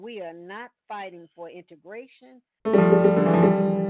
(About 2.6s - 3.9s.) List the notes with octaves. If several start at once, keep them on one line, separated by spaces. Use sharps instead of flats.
A3
G3
F3
G3
G3
D3
E3
F3
G3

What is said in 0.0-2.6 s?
we are not fighting for integration,